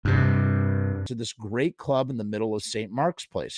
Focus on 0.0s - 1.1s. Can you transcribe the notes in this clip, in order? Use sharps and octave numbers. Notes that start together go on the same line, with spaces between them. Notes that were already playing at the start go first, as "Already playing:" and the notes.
G2 C3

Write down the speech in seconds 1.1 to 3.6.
to this great club in the middle of St. Mark's Place.